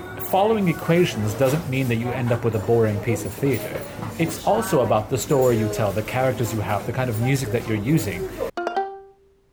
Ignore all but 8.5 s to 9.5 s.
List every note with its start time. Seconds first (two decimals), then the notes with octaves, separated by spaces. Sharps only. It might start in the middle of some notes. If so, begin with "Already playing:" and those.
8.57 F4
8.67 F5
8.76 G4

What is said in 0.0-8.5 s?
following equations doesn't mean that you end up with a boring piece of theater. It's also about the story you tell, the characters you have, the kind of music that you're using.